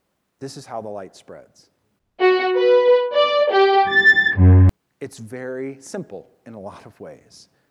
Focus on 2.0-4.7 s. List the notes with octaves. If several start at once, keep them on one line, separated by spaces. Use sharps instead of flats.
F#4
B4
D5
G4
A6
F#2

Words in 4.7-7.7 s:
It's very simple in a lot of ways.